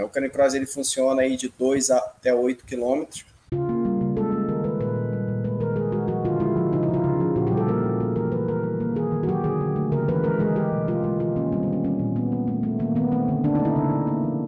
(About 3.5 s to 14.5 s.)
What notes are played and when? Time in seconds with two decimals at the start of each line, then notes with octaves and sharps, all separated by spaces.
3.52 C#3 F4
3.69 A#3
3.85 G3
4.01 C#3
4.17 G#3 A4
4.32 G#3
4.48 D#3 A#4
4.64 G#3 B4
4.80 A#2 B4
4.96 A#2
5.13 G3
5.28 A#2
5.44 G#3 B4
5.60 D#3 A#4
5.76 G#3 G#4
5.92 G#3 F#4
6.08 F3 F#4
6.25 D3 F4
6.40 G#3 E4
6.56 F3
6.72 C#3 D#4
6.83 E4
6.88 C#3
6.94 F4
7.04 C#3
7.20 F3
7.36 A#2 F#4
7.47 G4
7.52 G3
7.57 A4
7.68 A#3 A#4
7.84 A#2
8.00 A3 G#4
8.16 E3 A#4
8.32 E3 B4
8.48 E3 A#4
8.63 G3
8.80 A#3
8.95 D#3 G#4
9.12 D#3
9.23 F#4
9.28 F#3 G4
9.44 D3 G#4
9.61 D3
9.76 A3
9.92 C#3 A#4
10.08 E3 B4
10.23 G#3 A#4
10.39 G#3 G#4
10.55 G#3 G4
10.72 B2
10.88 G#3 F4
11.04 G#3
11.19 D#3 F4
11.36 A#3 C#4
11.52 G3 C4
11.63 D#3 B3
11.73 C#4
11.84 G3 C#4
11.99 A#2
12.16 A#2 B3
12.32 A#3
12.48 A3
12.63 A3
12.79 D#3 A#3
12.95 D#3 B3
13.12 A3 C4
13.28 D3
13.44 D3 D4
13.55 A3 D#4
13.65 E4
13.76 C#3
13.91 C#3
14.07 A#3
14.24 F3